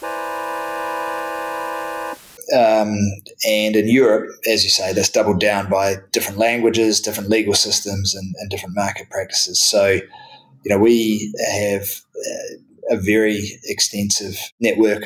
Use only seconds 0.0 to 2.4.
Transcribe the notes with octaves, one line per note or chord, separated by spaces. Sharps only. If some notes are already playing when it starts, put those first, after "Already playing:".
E4 B4 C5 D5 G#5 A#5